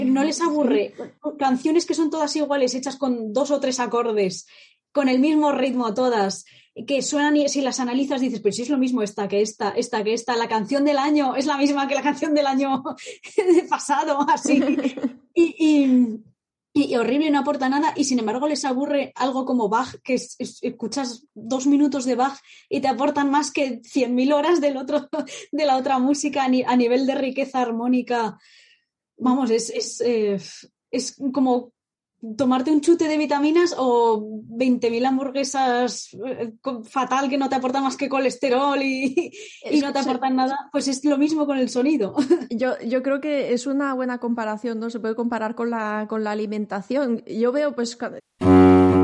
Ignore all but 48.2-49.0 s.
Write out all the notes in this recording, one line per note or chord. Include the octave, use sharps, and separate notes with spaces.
F#2